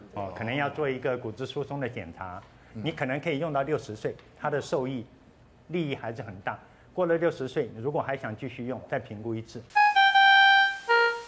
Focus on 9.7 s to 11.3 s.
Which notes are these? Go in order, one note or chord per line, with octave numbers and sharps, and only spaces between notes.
G#5
G5
G5
A#4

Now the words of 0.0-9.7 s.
哦，可能要做一个骨质疏松的检查，你可能可以用到六十岁，它的受益利益还是很大。过了六十岁，如果还想继续用，再评估一次。